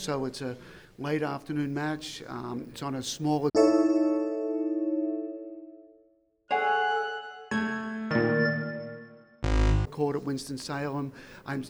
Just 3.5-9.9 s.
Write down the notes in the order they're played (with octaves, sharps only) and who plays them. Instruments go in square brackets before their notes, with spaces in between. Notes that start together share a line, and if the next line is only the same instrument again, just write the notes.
[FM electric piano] D#4 E4 A4 C#5 E5
[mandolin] G#4 [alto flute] A4 [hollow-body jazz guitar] C#5 F#5 [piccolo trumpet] F#6
[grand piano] A3 [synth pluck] G#6
[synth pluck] A#2 D#3 [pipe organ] A#4 D5 A6
[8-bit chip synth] G#1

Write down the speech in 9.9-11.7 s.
court at Winston-Salem. I'm,